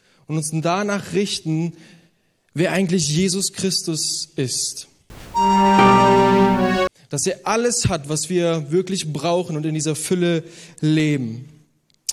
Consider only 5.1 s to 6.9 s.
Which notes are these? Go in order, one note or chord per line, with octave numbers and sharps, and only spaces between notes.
G3 A#5
B1 G4
F#4 C#5